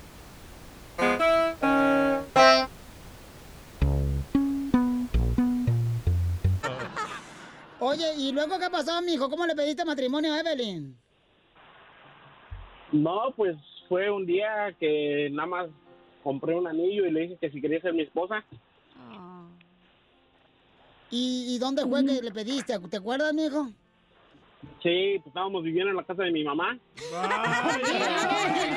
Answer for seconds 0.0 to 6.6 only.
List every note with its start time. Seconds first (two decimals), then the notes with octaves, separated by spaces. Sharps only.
0.99 F3 G#3 B3
1.18 E4
1.62 D#3 C#4
2.36 C4 E5
3.82 C#2
4.35 C#4
4.74 B3
5.14 A#1
5.38 B3
5.67 A#2
6.07 F2
6.44 F#2